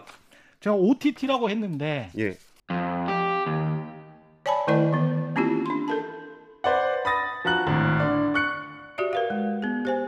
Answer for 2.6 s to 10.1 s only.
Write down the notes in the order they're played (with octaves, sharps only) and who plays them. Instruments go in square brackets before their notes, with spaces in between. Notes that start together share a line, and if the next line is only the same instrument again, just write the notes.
[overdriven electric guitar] F2
G4
D#2
[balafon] C#5 D5 G#5 A5 B5
D#3 A3 E4 A#4 D5 D#5
D#3 E3 B3
A#3 C4 C#4 E4 F4 G4
D4 C6
A4 A#4 A5
[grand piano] B4 C5 D5 F#5
B5 D#6 A6 A#6
F3 F#4 A#5 F#6 F#7
G#1 A2
D3 D5
C#6 F#6 C#7
[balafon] F#4 G4 D5 E5
A#4 B4 F5
G#3
B3 G#4
G4 C5 G#5